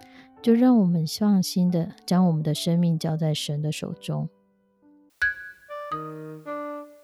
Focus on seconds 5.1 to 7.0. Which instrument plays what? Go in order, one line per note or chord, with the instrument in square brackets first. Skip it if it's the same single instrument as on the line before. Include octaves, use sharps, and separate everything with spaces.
[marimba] F#6 G#6
[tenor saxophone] D5
[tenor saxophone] D#3 [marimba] D#6
[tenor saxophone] D4